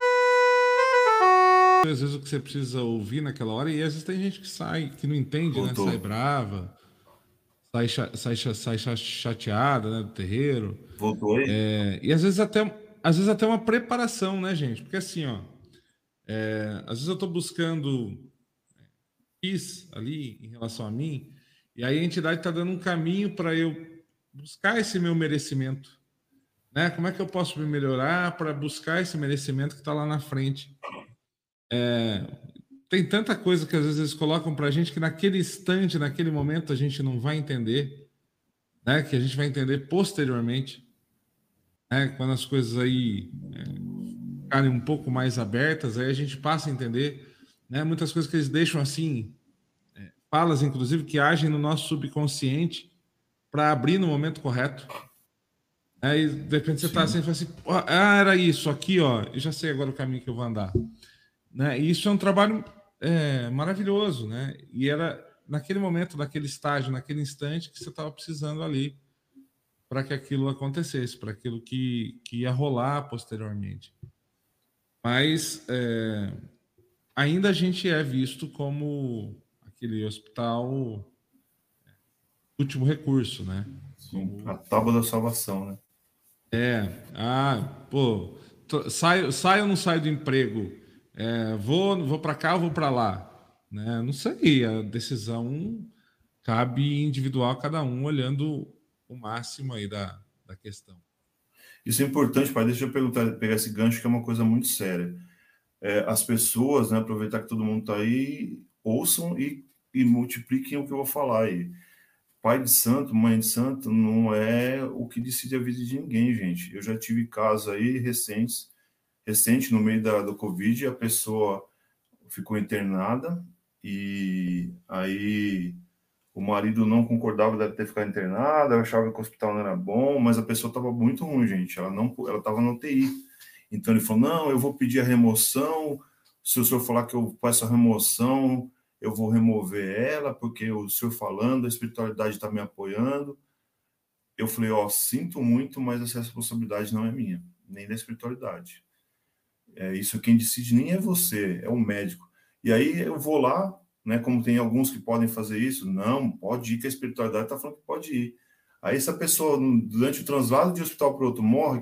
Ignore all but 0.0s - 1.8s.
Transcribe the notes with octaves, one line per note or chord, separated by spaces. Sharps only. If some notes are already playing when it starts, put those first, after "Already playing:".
Already playing: B4
C5
B4
A4
F#4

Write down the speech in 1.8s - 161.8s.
ou às vezes o que você precisa ouvir naquela hora, e às vezes tem gente que sai, que não entende, né? Sai brava, sai, sai, sai, sai chateada né, do terreiro. Voltou aí? É, e às vezes até às vezes até uma preparação, né, gente? Porque assim, ó, é, às vezes eu estou buscando isso ali em relação a mim, e aí a entidade está dando um caminho para eu buscar esse meu merecimento. Né? Como é que eu posso me melhorar para buscar esse merecimento que está lá na frente? É, tem tanta coisa que às vezes eles colocam para a gente que naquele instante, naquele momento, a gente não vai entender, né? que a gente vai entender posteriormente, né? quando as coisas aí é, ficarem um pouco mais abertas, aí a gente passa a entender né? muitas coisas que eles deixam assim, é, falas inclusive que agem no nosso subconsciente, para abrir no momento correto. Aí, de repente, você está assim, fala assim, ah, era isso aqui, ó, eu já sei agora o caminho que eu vou andar. Né? E isso é um trabalho é, maravilhoso, né? E era naquele momento, naquele estágio, naquele instante que você estava precisando ali para que aquilo acontecesse, para aquilo que, que ia rolar posteriormente. Mas é, ainda a gente é visto como aquele hospital último recurso, né? Sim, a tábua da salvação, né? É, ah, pô, saio, saio ou não saio do emprego? É, vou vou para cá ou vou para lá? Né? Não sei, a decisão cabe individual, cada um olhando o máximo aí da, da questão. Isso é importante, pai. Deixa eu perguntar, pegar esse gancho que é uma coisa muito séria. É, as pessoas, né, aproveitar que todo mundo está aí, ouçam e, e multipliquem o que eu vou falar aí. Pai de santo, mãe de santo, não é o que decide a vida de ninguém, gente. Eu já tive casos aí recentes, recente no meio da, do Covid, a pessoa ficou internada e aí o marido não concordava dela ter ficado internada, achava que o hospital não era bom, mas a pessoa estava muito ruim, gente. Ela não, ela estava no UTI. Então ele falou: não, eu vou pedir a remoção. Se o senhor falar que eu faço a remoção, eu vou remover ela, porque o senhor falando, a espiritualidade está me apoiando. Eu falei, ó, oh, sinto muito, mas essa responsabilidade não é minha, nem da espiritualidade. É, isso quem decide nem é você, é o médico. E aí eu vou lá, né, como tem alguns que podem fazer isso, não, pode ir, que a espiritualidade está falando que pode ir. Aí essa pessoa, durante o translado de hospital para outro, morre,